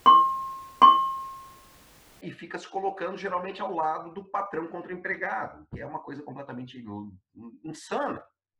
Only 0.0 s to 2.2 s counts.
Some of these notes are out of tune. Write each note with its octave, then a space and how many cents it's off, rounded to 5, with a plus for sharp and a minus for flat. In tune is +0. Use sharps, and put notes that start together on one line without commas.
C6 +35
C6 +40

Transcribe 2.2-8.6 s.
E fica se colocando geralmente ao lado do patrão contra o empregado, que é uma coisa completamente insana.